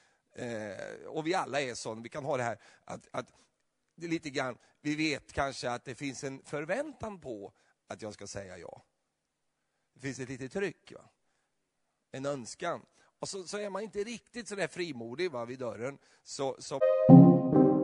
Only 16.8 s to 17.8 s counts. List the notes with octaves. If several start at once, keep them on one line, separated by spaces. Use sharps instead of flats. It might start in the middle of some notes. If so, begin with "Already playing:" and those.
Already playing: C5 D#5
C#3 F3 C4
D#3 G3 C4